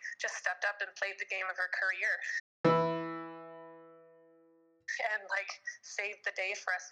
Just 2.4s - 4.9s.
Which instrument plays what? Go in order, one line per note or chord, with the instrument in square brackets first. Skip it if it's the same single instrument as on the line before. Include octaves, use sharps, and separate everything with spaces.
[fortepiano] E3 E4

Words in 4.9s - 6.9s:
and like saved the day for us.